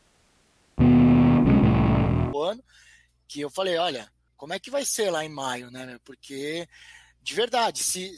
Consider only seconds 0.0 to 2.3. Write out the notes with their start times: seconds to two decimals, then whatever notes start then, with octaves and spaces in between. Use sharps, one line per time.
0.79 D#2 B2 B3
1.45 B1 C#3 F#3 G#3
1.62 C2 A2 E3
2.04 E1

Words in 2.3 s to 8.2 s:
o ano, que eu falei, olha, como é que vai ser lá em maio, né? Porque de verdade, se,